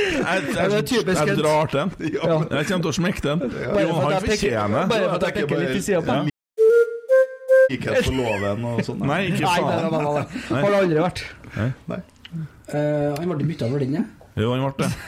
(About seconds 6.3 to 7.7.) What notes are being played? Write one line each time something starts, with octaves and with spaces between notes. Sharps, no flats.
A4
A#4
C5
C5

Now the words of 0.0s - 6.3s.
Ja, det jeg, jeg drar til den. Jeg kommer til å smekke den. Jo, han fortjener bare for at jeg tenker peker litt i sida på ham.